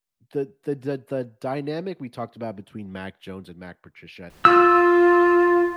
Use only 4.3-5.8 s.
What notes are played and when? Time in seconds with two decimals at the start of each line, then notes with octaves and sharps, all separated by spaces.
4.45 F4 E6